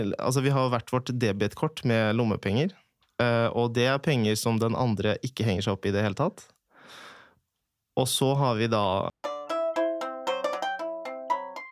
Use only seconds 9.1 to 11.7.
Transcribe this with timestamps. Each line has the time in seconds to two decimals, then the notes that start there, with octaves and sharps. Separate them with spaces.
9.24 D3 D5
9.49 E4 E5
9.76 E4 C5
10.01 C4
10.27 F#3 C5
10.44 D5
10.53 F#3
10.62 G5
10.79 E4
11.05 C4
11.30 F#3 B5
11.56 C6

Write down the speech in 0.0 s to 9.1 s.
Altså, vi har hvert vårt debitkort med lommepenger. Eh, og det er penger som den andre ikke henger seg opp i det hele tatt. Og så har vi da